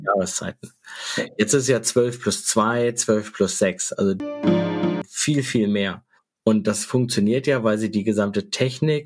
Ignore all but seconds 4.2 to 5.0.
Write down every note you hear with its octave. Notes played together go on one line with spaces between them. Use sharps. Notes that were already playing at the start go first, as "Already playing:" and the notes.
Already playing: D4
G#2 F3
F3